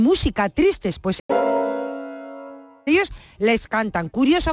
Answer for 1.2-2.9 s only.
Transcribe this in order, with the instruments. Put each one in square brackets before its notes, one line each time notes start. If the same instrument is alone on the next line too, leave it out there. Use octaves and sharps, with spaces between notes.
[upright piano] C#4 A#4 B4 E5 F5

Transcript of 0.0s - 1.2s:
música, tristes, pues